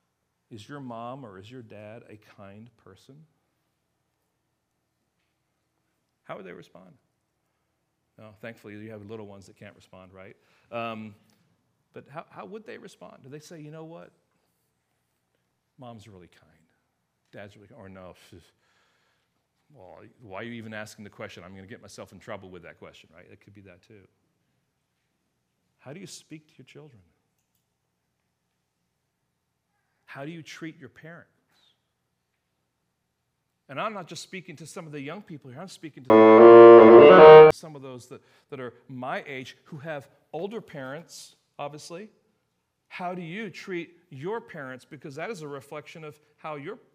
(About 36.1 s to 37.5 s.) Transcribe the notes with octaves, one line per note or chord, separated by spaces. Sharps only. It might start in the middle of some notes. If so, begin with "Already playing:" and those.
Already playing: A2
A#2
A2
A#2
D3
F#3
D#3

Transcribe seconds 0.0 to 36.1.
Is your mom or is your dad a kind person? How would they respond? No, thankfully, you have little ones that can't respond, right? Um, but how, how would they respond? Do they say, You know what? Mom's really kind. Dad's really kind. Or no, well, why are you even asking the question? I'm going to get myself in trouble with that question, right? It could be that too. How do you speak to your children? How do you treat your parents? And I'm not just speaking to some of the young people here, I'm speaking to